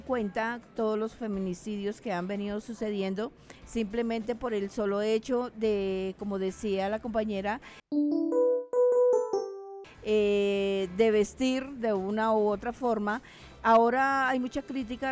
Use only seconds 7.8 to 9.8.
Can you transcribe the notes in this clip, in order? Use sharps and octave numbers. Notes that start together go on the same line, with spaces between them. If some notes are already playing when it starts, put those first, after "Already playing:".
D4
E4
B4
B4
B4
A4
G4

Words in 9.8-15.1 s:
eh, de vestir de una u otra forma. Ahora hay mucha crítica